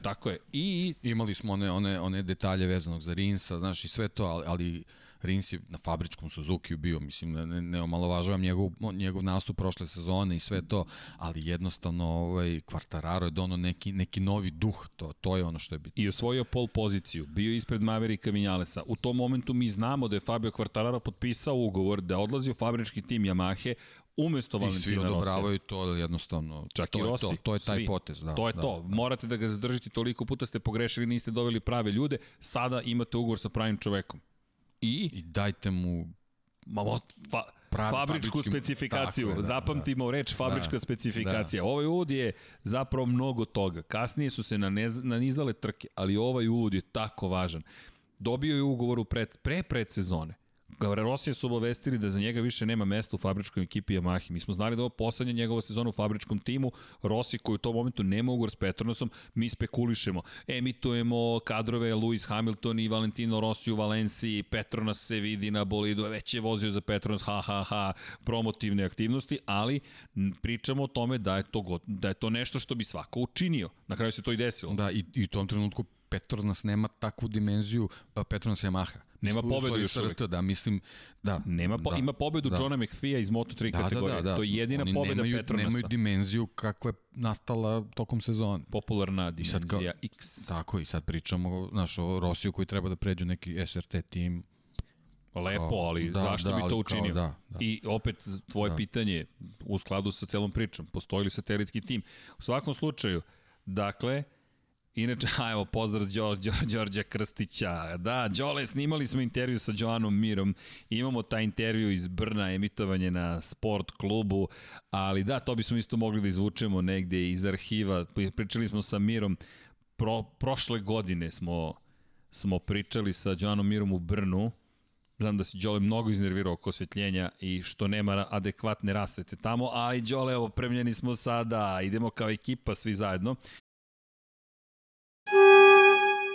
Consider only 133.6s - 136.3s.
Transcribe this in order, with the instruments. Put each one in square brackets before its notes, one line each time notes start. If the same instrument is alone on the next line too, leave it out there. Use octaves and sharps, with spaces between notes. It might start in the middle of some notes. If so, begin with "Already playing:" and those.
[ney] G4 [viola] G#5